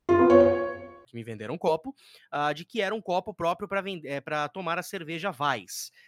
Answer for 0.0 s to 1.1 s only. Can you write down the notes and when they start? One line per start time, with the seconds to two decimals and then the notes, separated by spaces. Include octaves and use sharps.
0.09 F4
0.19 B3
0.30 C#5
0.40 C#5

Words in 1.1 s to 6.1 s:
que me venderam um copo, uh, de que era um copo próprio para é, tomar a cerveja Weiss.